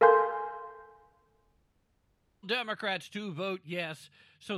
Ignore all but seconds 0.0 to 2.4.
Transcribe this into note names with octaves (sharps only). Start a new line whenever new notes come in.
A4 A#4 F5 G#5 C6 G6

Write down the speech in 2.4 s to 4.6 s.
Democrats to vote yes so